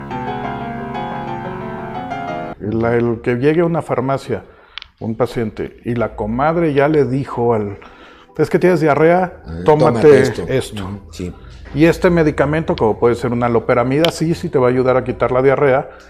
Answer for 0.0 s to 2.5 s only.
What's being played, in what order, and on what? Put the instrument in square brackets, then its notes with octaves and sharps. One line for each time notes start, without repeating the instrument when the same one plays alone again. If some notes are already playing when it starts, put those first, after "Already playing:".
Already playing: [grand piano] C#2
B2 G5 A5
G#3 F#5 G#5
C#2 F5 G5
A#3
C3
F3 F#5 G#5
C#2 G#5
A#2 G5 A5
F#3
A3
A#2
F2 F#5 G#5
C#3 F5 G5
E3 D#5 F5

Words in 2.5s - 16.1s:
El, que llegue a una farmacia, un paciente, y la comadre ya le dijo al, es que tienes diarrea, eh, tómate, esto. Sí. Y este medicamento, como puede ser una loperamida, sí, sí te va a ayudar a quitar la diarrea,